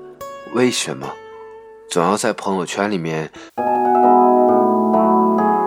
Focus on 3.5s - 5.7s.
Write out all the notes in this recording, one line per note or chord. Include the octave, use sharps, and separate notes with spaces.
B2 G#5
A5
G#5
F#5
E5
G#3 B3 D#4 D#5
A2
F#3 A3 E4
F#3 G#4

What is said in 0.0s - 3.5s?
为什么总要在朋友圈里面